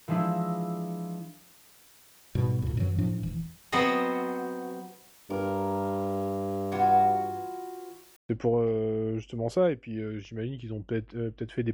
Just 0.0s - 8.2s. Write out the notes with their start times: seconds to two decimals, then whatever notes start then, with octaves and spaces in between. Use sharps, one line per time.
0.08 E3 F3 G#3 D4 E4
2.35 G#2 B2 G3
2.62 D2 A#2
2.77 F#2 E3 F#3
2.98 A2 F3 D4
3.23 E1 E3
3.72 F#3 B3 C4 C5 D#5
5.30 G2 A#4
6.72 E3 F4 F#4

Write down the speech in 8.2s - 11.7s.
C'est pour euh, justement ça, et puis euh, j'imagine qu'ils ont peut-être peut-être fait des